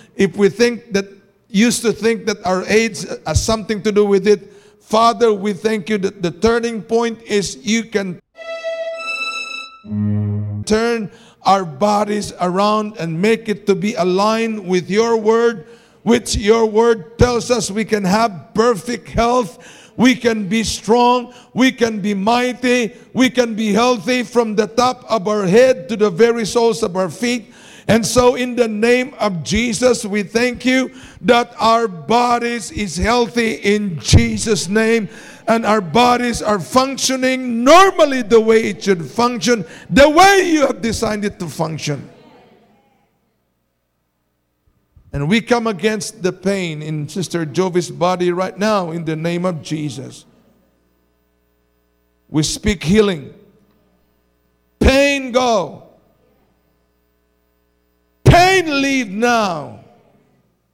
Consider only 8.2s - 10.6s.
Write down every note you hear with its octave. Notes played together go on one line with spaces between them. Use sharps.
E5
E6
G#2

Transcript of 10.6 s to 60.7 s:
turn our bodies around and make it to be aligned with your word, which your word tells us we can have perfect health. We can be strong. We can be mighty. We can be healthy from the top of our head to the very soles of our feet. And so, in the name of Jesus, we thank you that our bodies is healthy in Jesus' name and our bodies are functioning normally the way it should function, the way you have designed it to function. And we come against the pain in Sister Jovi's body right now in the name of Jesus. We speak healing. Pain go. Pain leave now.